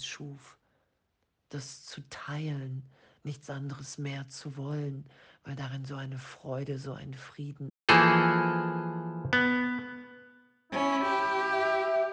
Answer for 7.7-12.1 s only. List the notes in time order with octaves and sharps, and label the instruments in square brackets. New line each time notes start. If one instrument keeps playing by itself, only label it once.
[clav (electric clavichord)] E3 F3 A#3 G#4 A4
B3
[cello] C#4 [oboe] E4
[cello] G4
[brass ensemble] E5